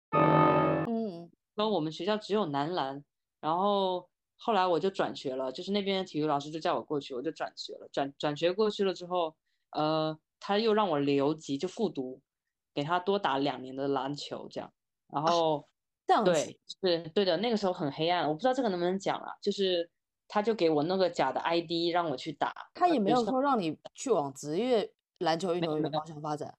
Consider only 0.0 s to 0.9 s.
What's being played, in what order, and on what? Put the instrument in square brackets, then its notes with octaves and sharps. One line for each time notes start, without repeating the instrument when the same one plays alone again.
[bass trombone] F#1 [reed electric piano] D#3 D5 [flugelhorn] A4 [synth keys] D#6